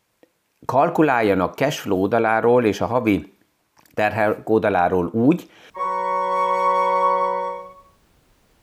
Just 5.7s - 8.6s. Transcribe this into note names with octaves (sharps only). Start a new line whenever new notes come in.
F#3 B4 A#5 B5 C#6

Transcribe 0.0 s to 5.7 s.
kalkuláljanak cashflow oldaláról és a havi terhel oldaláról úgy,